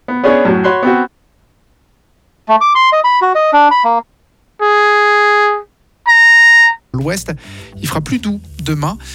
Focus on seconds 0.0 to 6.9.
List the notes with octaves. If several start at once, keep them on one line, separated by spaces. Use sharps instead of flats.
B3
B3 C#4 D4 G#4 C#5
F#2 A2 F#3
F#4 C#5 B5 C6 F#6
B3 C4 F#4
A3
D6
C6
D#5
B5
F#4
D#5
D4
B5
A#3
G#4
A#5